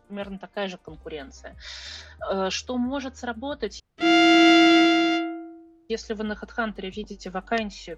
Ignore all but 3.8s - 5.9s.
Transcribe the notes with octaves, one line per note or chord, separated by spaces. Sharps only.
E4 F5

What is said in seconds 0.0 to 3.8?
примерно такая же конкуренция. Э, что может сработать,